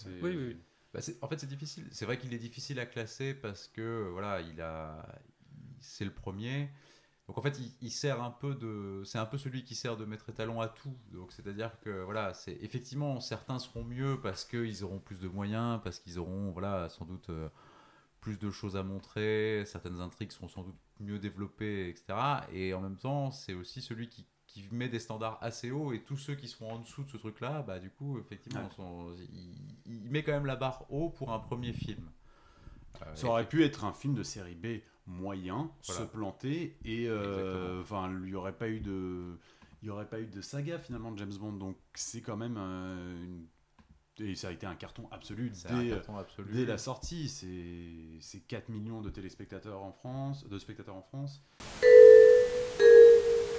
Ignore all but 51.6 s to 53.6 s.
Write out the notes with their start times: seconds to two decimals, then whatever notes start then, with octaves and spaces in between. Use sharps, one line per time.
51.83 A4 B4
52.80 G#4 A#4